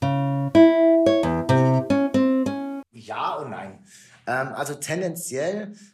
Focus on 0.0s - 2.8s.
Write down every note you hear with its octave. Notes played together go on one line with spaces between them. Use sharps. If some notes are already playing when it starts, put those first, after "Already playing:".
C#3
E4
C#5
E2
C3
C#4
C4
C#4